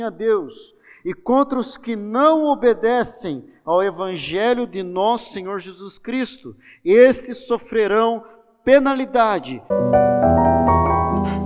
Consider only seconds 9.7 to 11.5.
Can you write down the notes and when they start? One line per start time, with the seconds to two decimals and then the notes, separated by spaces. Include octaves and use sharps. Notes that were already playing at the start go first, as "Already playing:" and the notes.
Already playing: G3 B4 C#5 D5
9.78 B2
9.93 D5 F#5
10.22 E2 E5 G5
10.37 A#5
10.45 E5 G5
10.67 E2 A#5 C#6
10.86 C#6
10.90 G5 B5
11.12 G3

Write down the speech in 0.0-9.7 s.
a Deus e contra os que não obedecem ao evangelho de nosso Senhor Jesus Cristo. Estes sofrerão penalidade